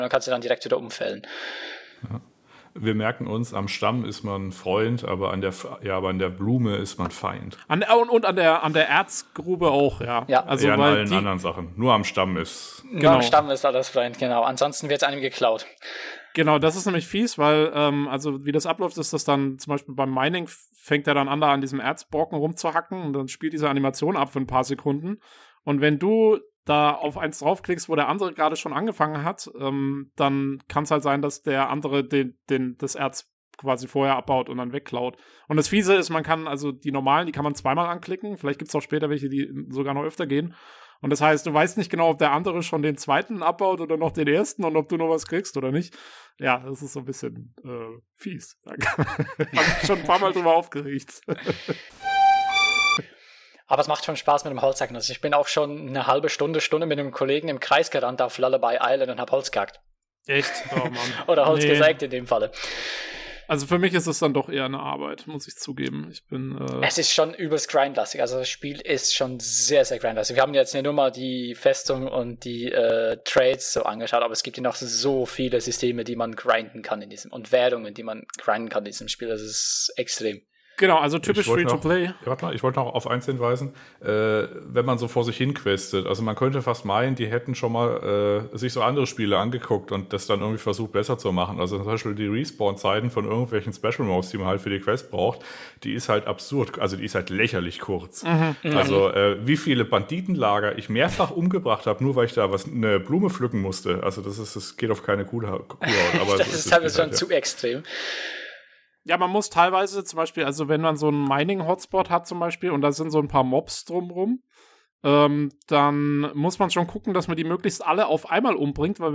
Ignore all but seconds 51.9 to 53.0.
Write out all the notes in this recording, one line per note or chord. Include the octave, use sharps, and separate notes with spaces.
G5
D6